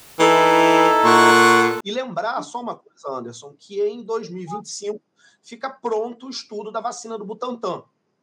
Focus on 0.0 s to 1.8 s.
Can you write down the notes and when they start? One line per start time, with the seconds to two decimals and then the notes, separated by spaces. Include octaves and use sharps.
0.19 E3 D#4 E4 A4
1.05 A#2 F#5 C#6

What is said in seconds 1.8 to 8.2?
E lembrar só uma coisa, Anderson, que em 2025 fica pronto o estudo da vacina do Butantan.